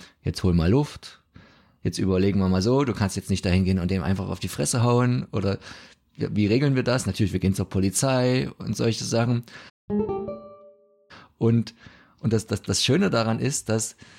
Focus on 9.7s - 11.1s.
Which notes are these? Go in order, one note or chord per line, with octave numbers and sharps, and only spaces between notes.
G#3
A4
G4
A3
D5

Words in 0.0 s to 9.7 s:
jetzt hol mal Luft, jetzt überlegen wir mal so, du kannst jetzt nicht dahin gehen und dem einfach auf die Fresse hauen oder wie regeln wir das? Natürlich, wir gehen zur Polizei und solche Sachen.